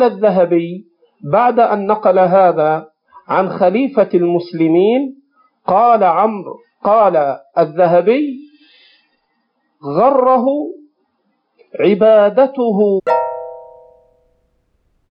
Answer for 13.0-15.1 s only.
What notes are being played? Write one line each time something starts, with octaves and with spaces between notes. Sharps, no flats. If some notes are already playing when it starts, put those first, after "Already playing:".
B4 C5 D#5 E5 G5 A#5